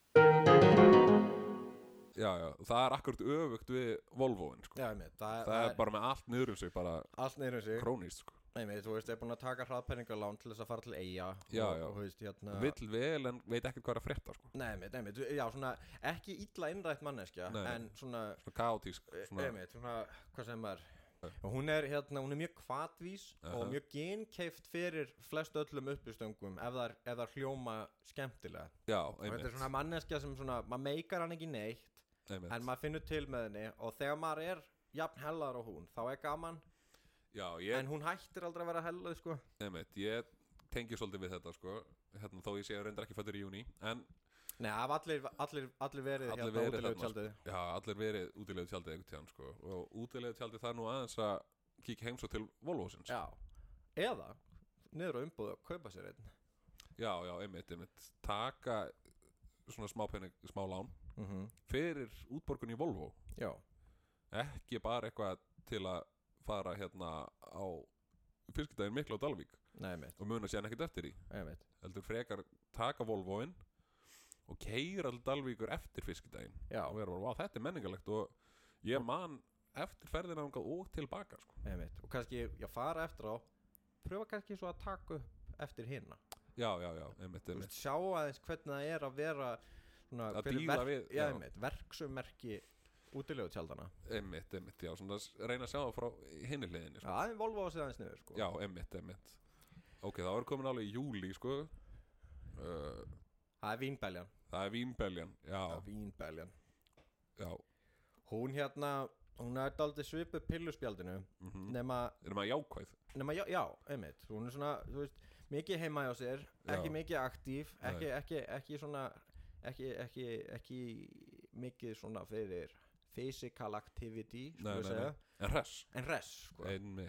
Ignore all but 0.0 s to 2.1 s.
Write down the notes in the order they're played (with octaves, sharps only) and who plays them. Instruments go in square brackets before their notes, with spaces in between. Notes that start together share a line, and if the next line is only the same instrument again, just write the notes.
[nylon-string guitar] D#3 [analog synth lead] A#4
[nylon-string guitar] D3 F3 [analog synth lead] G#4
[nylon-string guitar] D#3 F#3
A#3
[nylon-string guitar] F3 G#3 [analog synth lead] F#4
[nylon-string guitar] B3 D#4
G#3